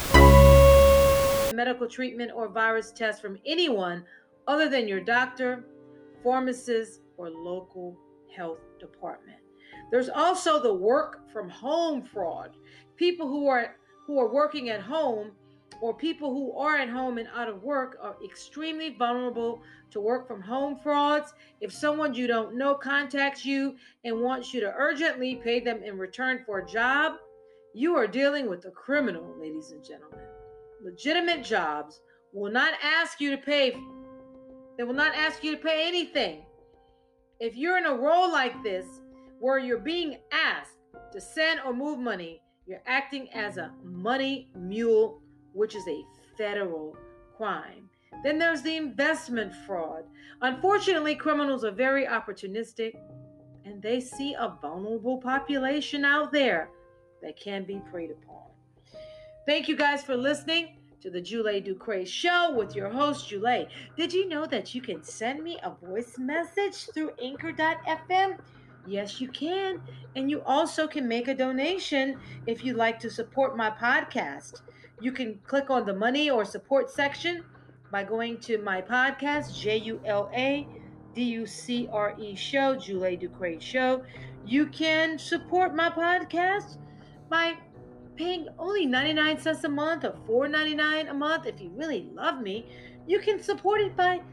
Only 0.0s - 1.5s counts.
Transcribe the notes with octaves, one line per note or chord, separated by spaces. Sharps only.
C#2 C#5 B5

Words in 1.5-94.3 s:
medical treatment or virus test from anyone other than your doctor, pharmacist, or local health department. There's also the work from home fraud. People who are who are working at home or people who are at home and out of work are extremely vulnerable to work from home frauds. If someone you don't know contacts you and wants you to urgently pay them in return for a job, you are dealing with a criminal, ladies and gentlemen. Legitimate jobs will not ask you to pay. They will not ask you to pay anything. If you're in a role like this where you're being asked to send or move money, you're acting as a money mule which is a federal crime. Then there's the investment fraud. Unfortunately, criminals are very opportunistic and they see a vulnerable population out there that can be preyed upon. Thank you guys for listening to the Jula Ducre Show with your host, Jula. Did you know that you can send me a voice message through anchor.fm? Yes, you can. And you also can make a donation if you'd like to support my podcast. You can click on the money or support section by going to my podcast, J U L A D U C R E Show, Jula Ducre Show. You can support my podcast by paying only 99 cents a month or $4.99 a month. If you really love me, you can support it by